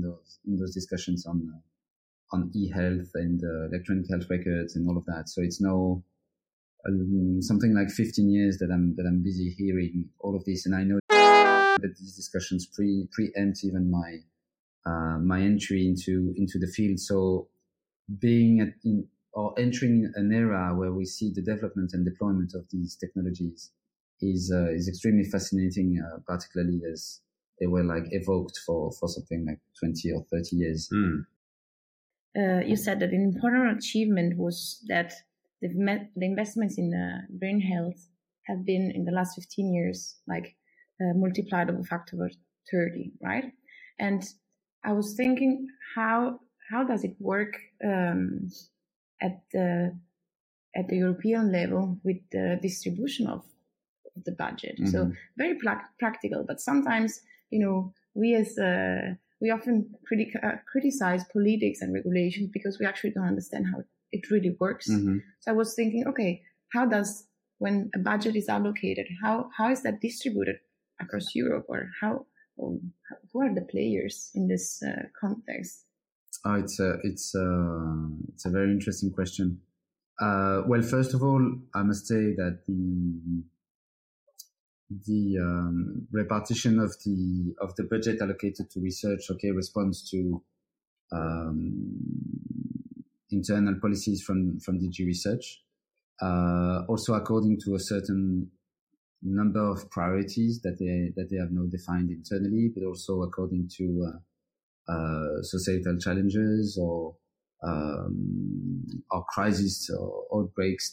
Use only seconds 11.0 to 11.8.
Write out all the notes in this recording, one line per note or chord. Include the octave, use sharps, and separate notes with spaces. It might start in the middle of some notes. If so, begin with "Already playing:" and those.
G#3 B3 E4 G#4
G4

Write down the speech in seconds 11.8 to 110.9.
that these discussions pre preempt even my uh, my entry into into the field. So being at, in, or entering an era where we see the development and deployment of these technologies is uh, is extremely fascinating, uh, particularly as they were like evoked for for something like 20 or 30 years. Mm uh, you said that an important achievement was that the, the investments in uh, brain health have been in the last 15 years like uh, multiplied over factor of 30 right and i was thinking how how does it work um, at the at the european level with the distribution of the budget mm-hmm. so very pl- practical but sometimes you know we as uh, we often criti- uh, criticize politics and regulations because we actually don't understand how it really works. Mm-hmm. So I was thinking, okay, how does when a budget is allocated, how how is that distributed across Europe, or how, or who are the players in this uh, context? Oh, it's a it's a it's a very interesting question. Uh, well, first of all, I must say that the the um, repartition of the of the budget allocated to research, okay, responds to um, internal policies from from DG Research, uh, also according to a certain number of priorities that they that they have now defined internally, but also according to uh, uh, societal challenges or um, or crises or outbreaks